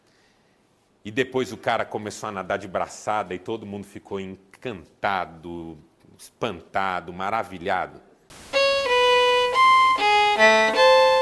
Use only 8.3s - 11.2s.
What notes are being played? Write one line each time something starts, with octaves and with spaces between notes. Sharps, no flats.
C#5
B4
C6
G#4
A3 B6
C5 A5